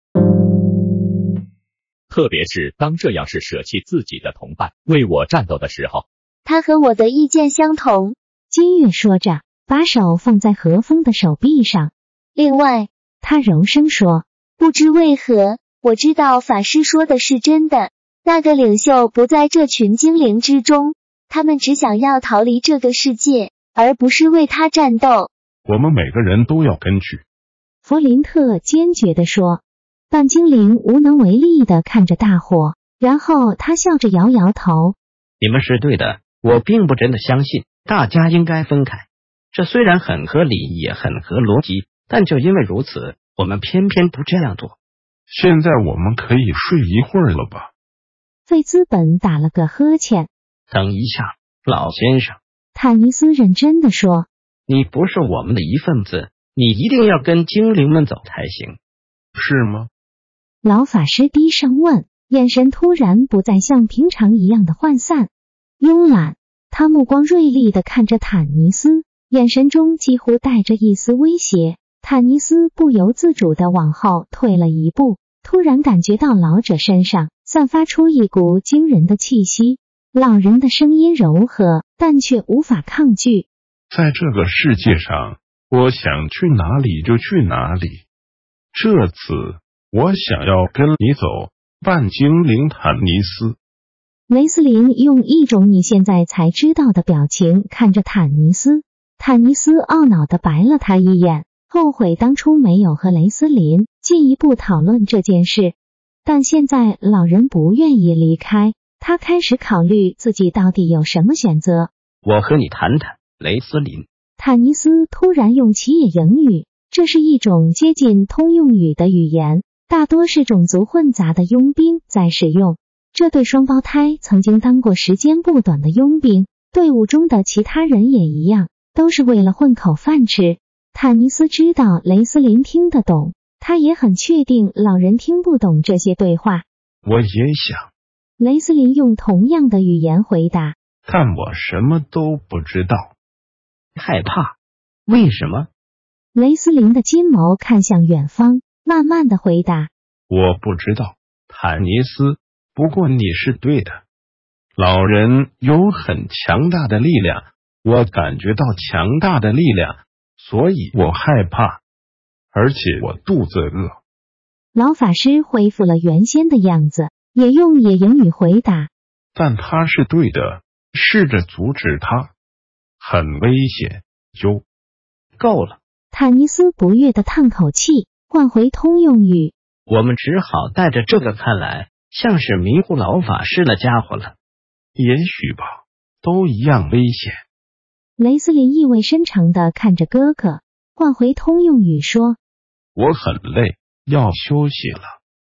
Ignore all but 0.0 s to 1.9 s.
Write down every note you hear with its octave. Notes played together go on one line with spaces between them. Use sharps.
G#2 F3 G3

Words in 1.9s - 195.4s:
：“特别是当这样是舍弃自己的同伴为我战斗的时候。”他和我的意见相同，金月说着，把手放在何风的手臂上。另外，他柔声说：“不知为何，我知道法师说的是真的。那个领袖不在这群精灵之中，他们只想要逃离这个世界，而不是为他战斗。我们每个人都要跟去。”弗林特坚决的说。半精灵无能为力的看着大火，然后他笑着摇摇头：“你们是对的。”我并不真的相信大家应该分开，这虽然很合理，也很合逻辑，但就因为如此，我们偏偏不这样做。现在我们可以睡一会儿了吧？费兹本打了个呵欠。等一下，老先生，坦尼斯认真的说：“你不是我们的一份子，你一定要跟精灵们走才行，是吗？”老法师低声问，眼神突然不再像平常一样的涣散。慵懒，他目光锐利的看着坦尼斯，眼神中几乎带着一丝威胁。坦尼斯不由自主的往后退了一步，突然感觉到老者身上散发出一股惊人的气息。老人的声音柔和，但却无法抗拒。在这个世界上，我想去哪里就去哪里。这次，我想要跟你走，半精灵坦尼斯。雷斯林用一种你现在才知道的表情看着坦尼斯，坦尼斯懊恼的白了他一眼，后悔当初没有和雷斯林进一步讨论这件事。但现在老人不愿意离开，他开始考虑自己到底有什么选择。我和你谈谈，雷斯林。坦尼斯突然用奇野英语，这是一种接近通用语的语言，大多是种族混杂的佣兵在使用。这对双胞胎曾经当过时间不短的佣兵，队伍中的其他人也一样，都是为了混口饭吃。坦尼斯知道雷斯林听得懂，他也很确定老人听不懂这些对话。我也想，雷斯林用同样的语言回答，但我什么都不知道。害怕？为什么？雷斯林的金眸看向远方，慢慢的回答：“我不知道。”坦尼斯。不过你是对的，老人有很强大的力量，我感觉到强大的力量，所以我害怕，而且我肚子饿。老法师恢复了原先的样子，也用野营语回答：“但他是对的，试着阻止他，很危险。”就够了。坦尼斯不悦的叹口气，换回通用语：“我们只好带着这个看来。”像是迷糊老法师的家伙了，也许吧，都一样危险。雷斯林意味深长的看着哥哥，换回通用语说：“我很累，要休息了。